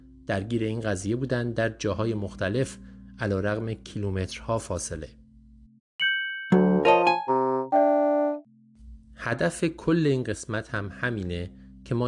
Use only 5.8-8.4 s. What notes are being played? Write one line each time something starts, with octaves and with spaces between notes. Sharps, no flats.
G6 C#7 F#7
D2 F#3
F3 A#4 C#5 D#5 A5 D#7
G#5
C3 A#5
D4 D5 E5 G5